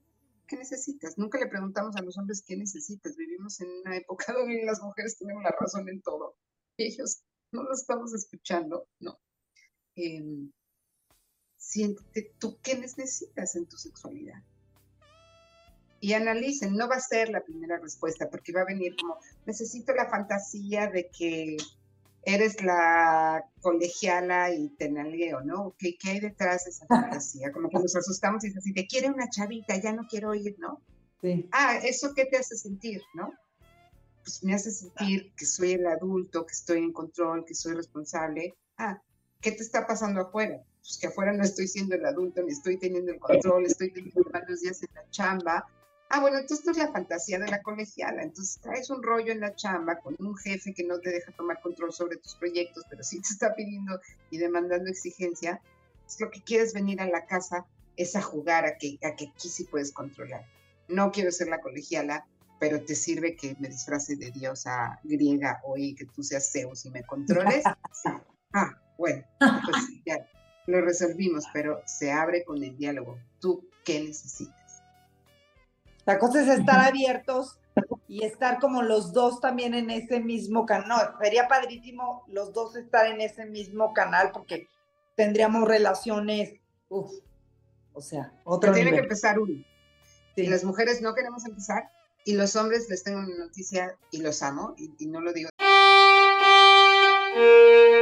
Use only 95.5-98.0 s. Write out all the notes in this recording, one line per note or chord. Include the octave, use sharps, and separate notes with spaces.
G4
G4
A#3